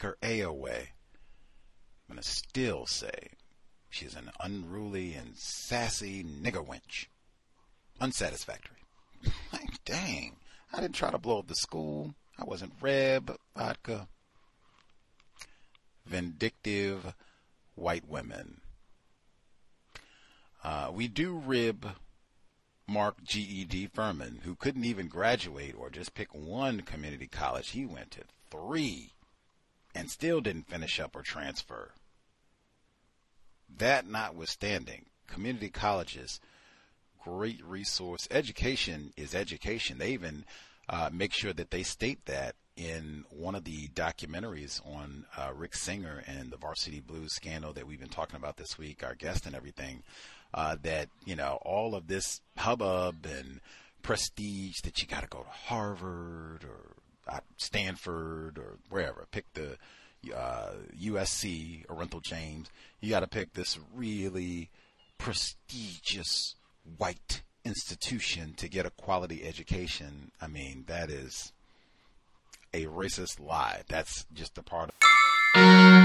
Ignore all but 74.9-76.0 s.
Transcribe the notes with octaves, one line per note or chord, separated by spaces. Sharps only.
D6 E6 A6 C7 C#7
F#3 A#4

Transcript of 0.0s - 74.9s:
her A away. I'm going to still say she's an unruly and sassy nigger wench. Unsatisfactory. like, dang, I didn't try to blow up the school. I wasn't Reb vodka. Vindictive white women. Uh, we do rib Mark GED Furman, who couldn't even graduate or just pick one community college. He went to three and still didn't finish up or transfer. That notwithstanding, community colleges, great resource. Education is education. They even uh, make sure that they state that in one of the documentaries on uh, Rick Singer and the Varsity Blues scandal that we've been talking about this week, our guest and everything, uh, that, you know, all of this hubbub and prestige that you got to go to Harvard or Stanford or wherever, pick the USC uh, or Renthal James, you got to pick this really prestigious white institution to get a quality education, I mean, that is a racist lie. That's just a part